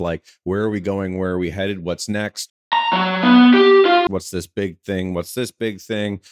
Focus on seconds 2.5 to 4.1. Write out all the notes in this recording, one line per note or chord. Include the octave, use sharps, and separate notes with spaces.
A#5
F#3
B3
G4
F4